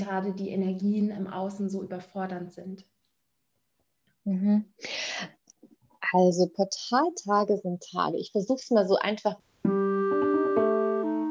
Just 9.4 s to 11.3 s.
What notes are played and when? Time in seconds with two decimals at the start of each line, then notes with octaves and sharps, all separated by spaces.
9.65 G3 G4
10.11 D4
10.22 D4
10.34 D#4
10.45 D4
10.56 A3
11.03 D#4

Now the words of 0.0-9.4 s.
gerade die Energien im Außen so überfordernd sind? Mhm. Also Portaltage sind Tage. Ich versuche es mal so einfach